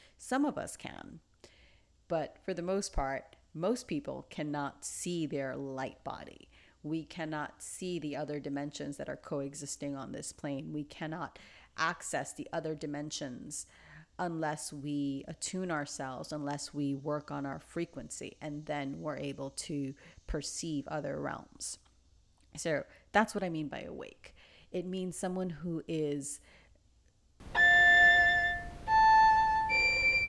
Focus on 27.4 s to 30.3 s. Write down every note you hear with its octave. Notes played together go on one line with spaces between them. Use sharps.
F5 A6
A5
D7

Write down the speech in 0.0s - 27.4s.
Some of us can, but for the most part, most people cannot see their light body. We cannot see the other dimensions that are coexisting on this plane. We cannot access the other dimensions unless we attune ourselves, unless we work on our frequency, and then we're able to perceive other realms. So that's what I mean by awake. It means someone who is